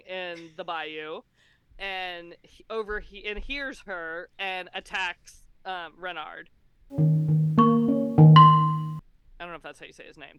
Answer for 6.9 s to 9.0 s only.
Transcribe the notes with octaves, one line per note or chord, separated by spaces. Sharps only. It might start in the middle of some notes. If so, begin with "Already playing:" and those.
Already playing: C#4
D#3
D#3
A#3 C#6
C#4
D#3
C6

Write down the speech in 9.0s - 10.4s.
I don't know if that's how you say his name.